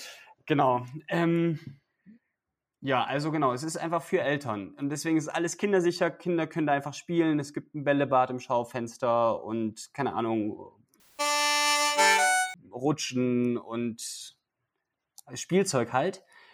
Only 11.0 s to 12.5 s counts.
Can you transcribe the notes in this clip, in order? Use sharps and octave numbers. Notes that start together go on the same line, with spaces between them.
D4
G3 D4 A4
F#5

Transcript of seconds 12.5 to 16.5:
Rutschen und Spielzeug halt.